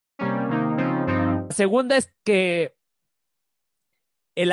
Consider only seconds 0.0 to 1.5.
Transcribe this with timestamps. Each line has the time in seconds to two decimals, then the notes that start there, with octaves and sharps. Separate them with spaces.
0.19 C3 G3 A#3 C#4
0.49 C3 D#3 A#3 D#4
0.77 C#3 F3 C4 D#4
1.07 G2 F3 C4 D#4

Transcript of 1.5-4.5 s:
segunda es que el